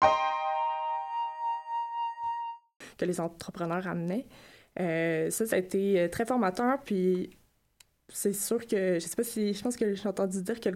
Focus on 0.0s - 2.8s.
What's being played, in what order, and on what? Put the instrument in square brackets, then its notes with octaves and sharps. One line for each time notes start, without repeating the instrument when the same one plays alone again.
[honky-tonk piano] D#5 G5 C6 [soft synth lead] A#5